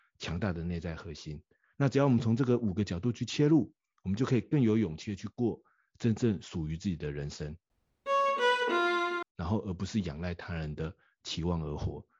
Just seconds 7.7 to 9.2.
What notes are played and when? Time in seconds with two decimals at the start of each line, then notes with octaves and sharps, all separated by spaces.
8.07 C#5
8.39 B4
8.71 F4